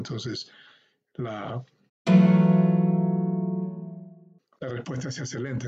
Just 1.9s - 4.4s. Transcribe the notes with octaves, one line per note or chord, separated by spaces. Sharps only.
E3 F#3 A3 F4